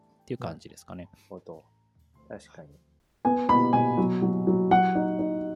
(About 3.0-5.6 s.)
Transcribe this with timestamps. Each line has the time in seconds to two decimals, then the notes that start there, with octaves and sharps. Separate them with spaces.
3.25 B3 G#5
3.48 B2 B5
3.73 B2 G#5
3.98 F#3
4.22 F#3
4.47 F#3
4.71 F#3 F#5
4.95 D#4
5.19 D#4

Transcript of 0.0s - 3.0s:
っていう感じですかね。なるほど。確かに。